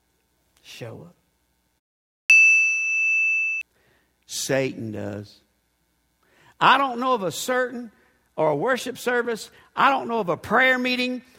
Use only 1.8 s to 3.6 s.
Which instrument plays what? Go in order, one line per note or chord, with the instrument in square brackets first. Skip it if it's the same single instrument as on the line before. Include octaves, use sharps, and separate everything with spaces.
[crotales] E7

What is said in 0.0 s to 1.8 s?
Show up.